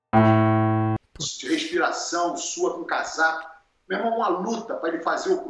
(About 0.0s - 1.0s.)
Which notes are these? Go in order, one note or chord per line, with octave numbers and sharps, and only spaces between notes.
A2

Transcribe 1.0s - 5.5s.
respiração, sua com casaco. Meu irmão, uma luta para ele fazer o.